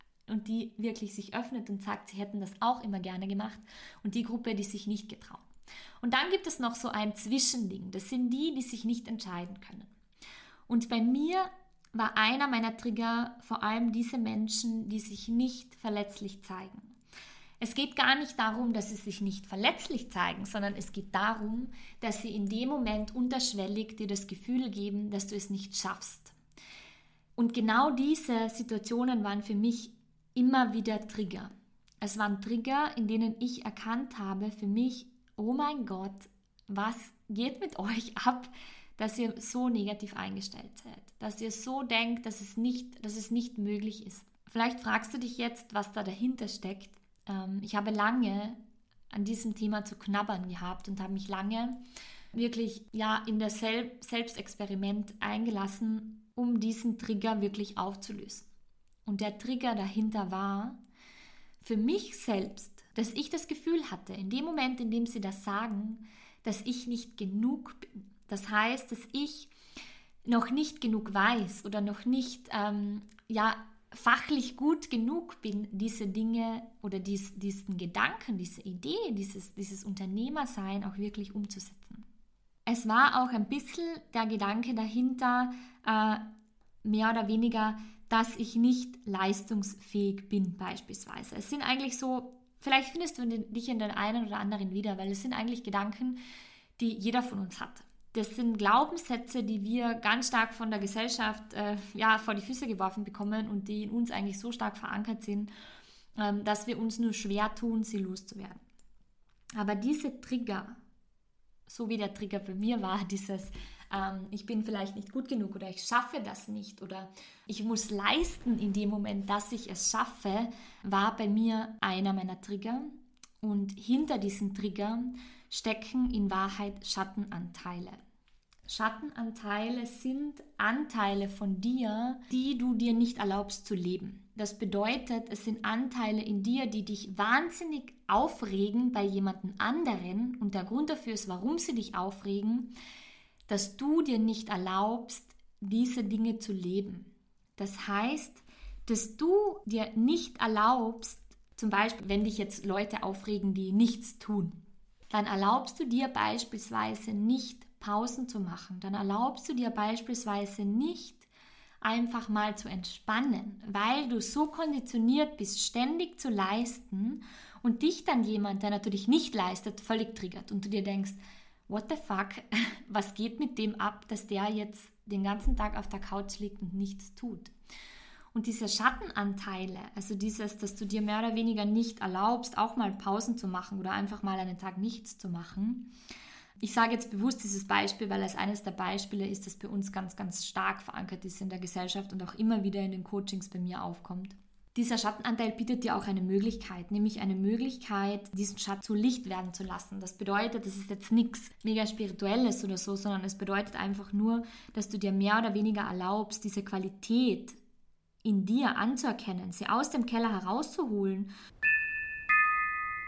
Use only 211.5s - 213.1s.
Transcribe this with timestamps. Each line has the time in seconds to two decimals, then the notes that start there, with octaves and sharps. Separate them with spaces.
211.63 A6 D#7 E7
212.29 D#6 A6 B6 C7 D#7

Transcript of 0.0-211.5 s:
und die wirklich sich öffnet und sagt, sie hätten das auch immer gerne gemacht und die Gruppe, die sich nicht getrauen. Und dann gibt es noch so ein Zwischending. Das sind die, die sich nicht entscheiden können. Und bei mir war einer meiner Trigger vor allem diese Menschen, die sich nicht verletzlich zeigen. Es geht gar nicht darum, dass sie sich nicht verletzlich zeigen, sondern es geht darum, dass sie in dem Moment unterschwellig dir das Gefühl geben, dass du es nicht schaffst. Und genau diese Situationen waren für mich immer wieder Trigger. Es waren Trigger, in denen ich erkannt habe für mich, oh mein Gott, was geht mit euch ab, dass ihr so negativ eingestellt seid, dass ihr so denkt, dass es nicht, dass es nicht möglich ist. Vielleicht fragst du dich jetzt, was da dahinter steckt. Ähm, ich habe lange an diesem Thema zu knabbern gehabt und habe mich lange wirklich ja in das Selbstexperiment eingelassen, um diesen Trigger wirklich aufzulösen. Und der Trigger dahinter war, für mich selbst, dass ich das Gefühl hatte, in dem Moment, in dem sie das sagen, dass ich nicht genug bin. Das heißt, dass ich noch nicht genug weiß oder noch nicht ähm, ja, fachlich gut genug bin, diese Dinge oder dies, diesen Gedanken, diese Idee, dieses, dieses Unternehmersein auch wirklich umzusetzen. Es war auch ein bisschen der Gedanke dahinter, äh, mehr oder weniger dass ich nicht leistungsfähig bin beispielsweise. Es sind eigentlich so, vielleicht findest du dich in den einen oder anderen wieder, weil es sind eigentlich Gedanken, die jeder von uns hat. Das sind Glaubenssätze, die wir ganz stark von der Gesellschaft äh, ja, vor die Füße geworfen bekommen und die in uns eigentlich so stark verankert sind, ähm, dass wir uns nur schwer tun, sie loszuwerden. Aber diese Trigger, so wie der Trigger bei mir war, dieses ähm, ich bin vielleicht nicht gut genug oder ich schaffe das nicht oder ich muss leisten in dem Moment, dass ich es schaffe, war bei mir einer meiner Trigger. Und hinter diesen Triggern stecken in Wahrheit Schattenanteile. Schattenanteile sind Anteile von dir, die du dir nicht erlaubst zu leben. Das bedeutet, es sind Anteile in dir, die dich wahnsinnig aufregen bei jemandem anderen. Und der Grund dafür ist, warum sie dich aufregen, dass du dir nicht erlaubst, diese Dinge zu leben. Das heißt, dass du dir nicht erlaubst, zum Beispiel, wenn dich jetzt Leute aufregen, die nichts tun, dann erlaubst du dir beispielsweise nicht Pausen zu machen. Dann erlaubst du dir beispielsweise nicht einfach mal zu entspannen, weil du so konditioniert bist, ständig zu leisten und dich dann jemand, der natürlich nicht leistet, völlig triggert und du dir denkst, what the fuck, was geht mit dem ab, dass der jetzt den ganzen Tag auf der Couch liegt und nichts tut. Und diese Schattenanteile, also dieses, dass du dir mehr oder weniger nicht erlaubst, auch mal Pausen zu machen oder einfach mal einen Tag nichts zu machen. Ich sage jetzt bewusst dieses Beispiel, weil es eines der Beispiele ist, das bei uns ganz, ganz stark verankert ist in der Gesellschaft und auch immer wieder in den Coachings bei mir aufkommt. Dieser Schattenanteil bietet dir auch eine Möglichkeit, nämlich eine Möglichkeit, diesen Schatten zu Licht werden zu lassen. Das bedeutet, das ist jetzt nichts mega spirituelles oder so, sondern es bedeutet einfach nur, dass du dir mehr oder weniger erlaubst, diese Qualität in dir anzuerkennen, sie aus dem Keller herauszuholen